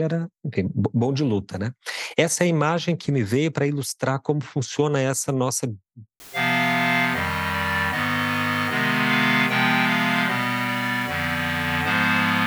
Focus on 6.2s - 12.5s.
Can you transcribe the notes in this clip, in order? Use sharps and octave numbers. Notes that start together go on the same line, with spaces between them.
C3 F3 B3 F5
F2 D#3 G3 D#5
D5
G#2 D#3 B3 D#5
C3 D#3 G#3 B3
F5
C3 F3 G#3 B3 G5
F5
B2 G3 B3 D#5
D5
F2 D3 F3 B3 D5
G#2 F3 G#3 B3 C5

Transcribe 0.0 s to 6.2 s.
era, enfim, bom de luta, né? Essa é a imagem que me veio para ilustrar como funciona essa nossa